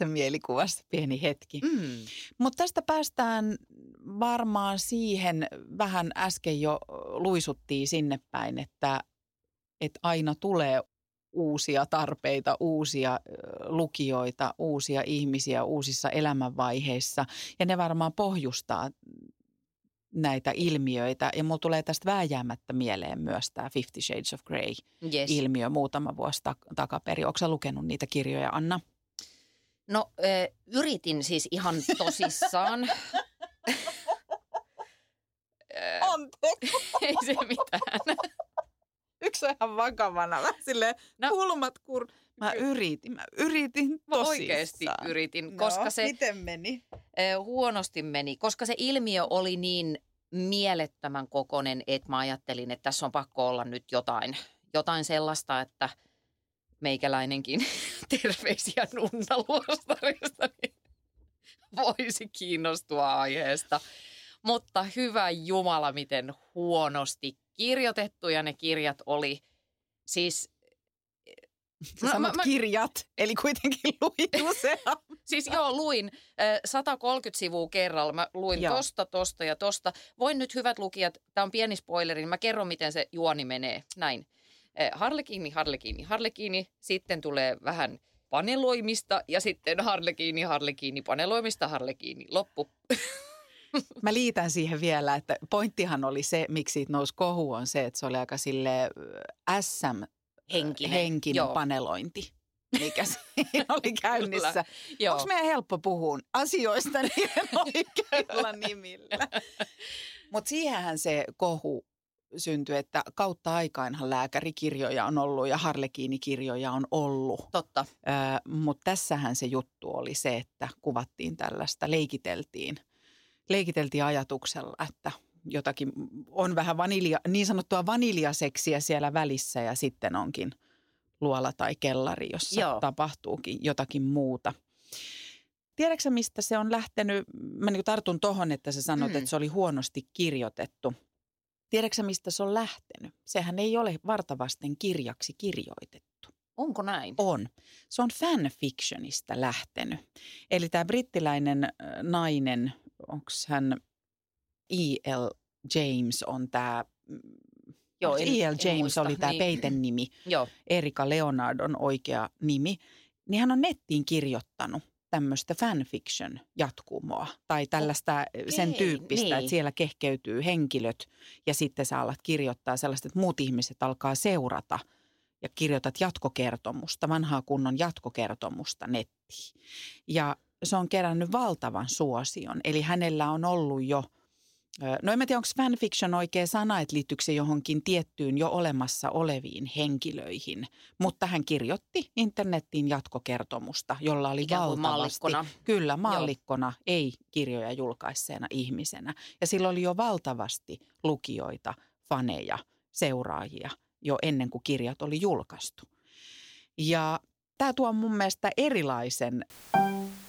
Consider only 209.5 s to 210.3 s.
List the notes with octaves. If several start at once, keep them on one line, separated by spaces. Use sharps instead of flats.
G3 G5